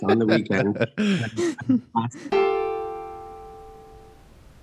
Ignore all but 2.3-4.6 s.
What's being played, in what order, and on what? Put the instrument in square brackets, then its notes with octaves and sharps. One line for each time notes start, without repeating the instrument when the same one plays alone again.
[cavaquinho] F4 G4 A4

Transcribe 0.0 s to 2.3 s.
on the weekend. I passed,